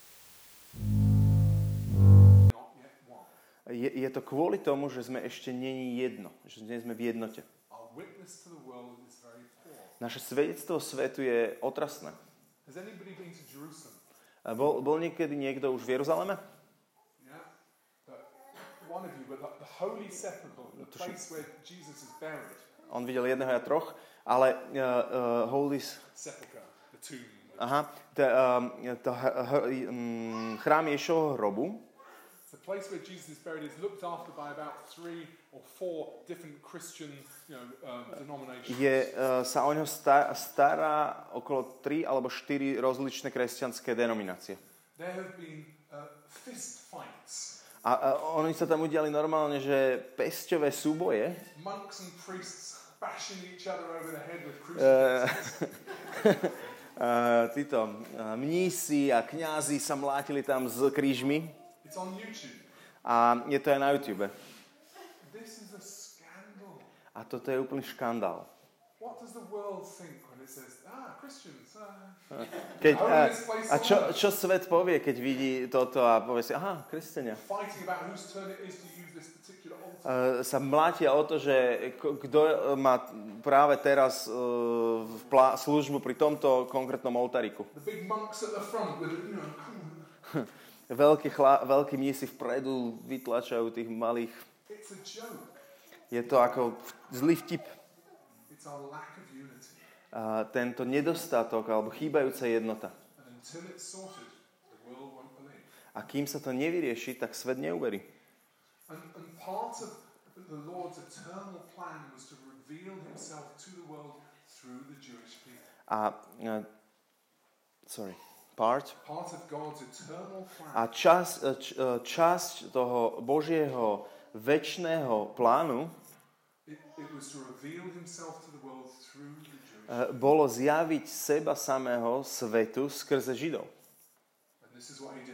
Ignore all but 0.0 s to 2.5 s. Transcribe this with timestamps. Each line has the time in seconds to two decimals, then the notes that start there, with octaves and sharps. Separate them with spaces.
0.76 G#1
1.90 G1